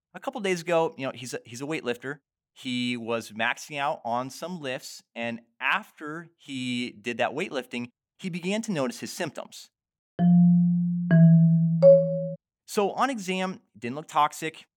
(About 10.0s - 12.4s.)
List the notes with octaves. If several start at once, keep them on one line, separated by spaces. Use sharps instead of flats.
F3
E3
C#5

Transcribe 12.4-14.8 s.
So on exam, didn't look toxic.